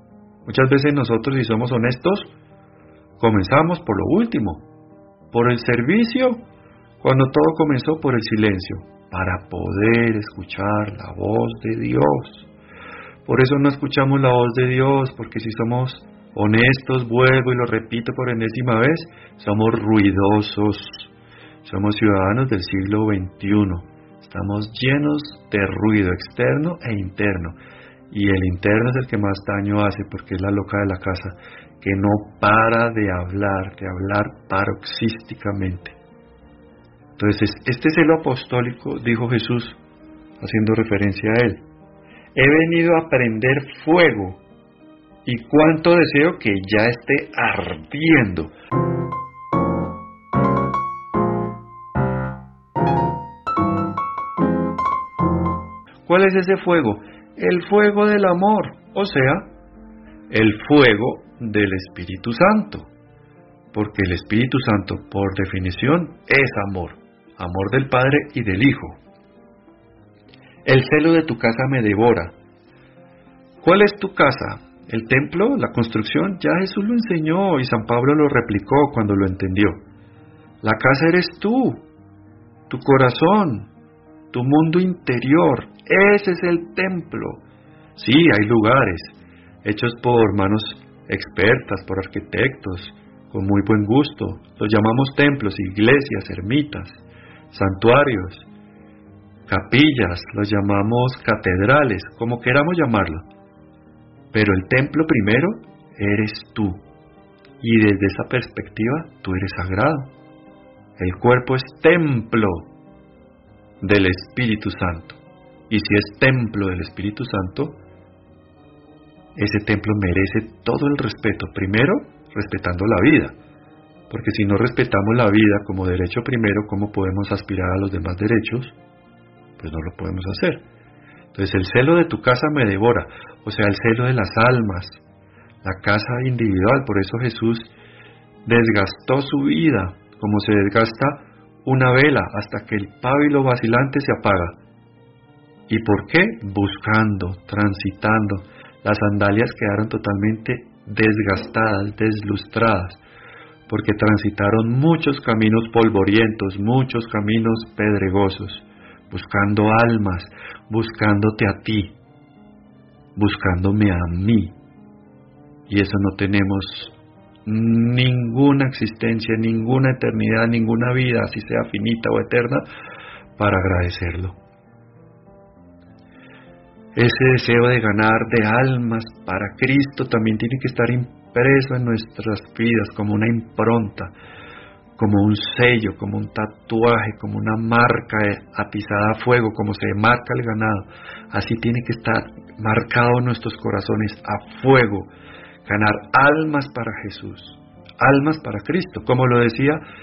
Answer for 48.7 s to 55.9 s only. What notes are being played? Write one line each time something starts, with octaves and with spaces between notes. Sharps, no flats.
E2 C3 F3 C4 C6
C6
F1 F2 E3 A#3 C#4 C#6
C#2 C3 G3 A#3 C#4 C#6
C6
C#6
C#6
A#1 A#2 G#3 C6
C2 C3 G3
E1 E2 C#3 F3 A#5
G#5
A#5
E6
G#1 G2 E3 C#6
E6
C#6
C#6
F2 E3 G#3 C4 C6
C6
C#6
C6
F1 F2 E3 C6
C6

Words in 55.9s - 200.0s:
¿Cuál es ese fuego? El fuego del amor, o sea, el fuego del Espíritu Santo. Porque el Espíritu Santo, por definición, es amor, amor del Padre y del Hijo. El celo de tu casa me devora. ¿Cuál es tu casa? El templo, la construcción, ya Jesús lo enseñó y San Pablo lo replicó cuando lo entendió. La casa eres tú, tu corazón, tu mundo interior, ese es el templo. Sí, hay lugares hechos por manos expertas, por arquitectos, con muy buen gusto. Los llamamos templos, iglesias, ermitas, santuarios, capillas, los llamamos catedrales, como queramos llamarlo. Pero el templo primero eres tú. Y desde esa perspectiva tú eres sagrado. El cuerpo es templo del Espíritu Santo. Y si es templo del Espíritu Santo, ese templo merece todo el respeto. Primero, respetando la vida. Porque si no respetamos la vida como derecho primero, ¿cómo podemos aspirar a los demás derechos? Pues no lo podemos hacer. Entonces el celo de tu casa me devora, o sea, el celo de las almas, la casa individual. Por eso Jesús desgastó su vida como se desgasta una vela hasta que el pábilo vacilante se apaga. ¿Y por qué? Buscando, transitando. Las sandalias quedaron totalmente desgastadas, deslustradas, porque transitaron muchos caminos polvorientos, muchos caminos pedregosos, buscando almas, buscándote a ti, buscándome a mí. Y eso no tenemos ninguna existencia, ninguna eternidad, ninguna vida, así sea finita o eterna, para agradecerlo. Ese deseo de ganar de almas para Cristo también tiene que estar impreso en nuestras vidas como una impronta, como un sello, como un tatuaje, como una marca atizada a fuego, como se marca el ganado. Así tiene que estar marcado nuestros corazones a fuego, ganar almas para Jesús, almas para Cristo, como lo decía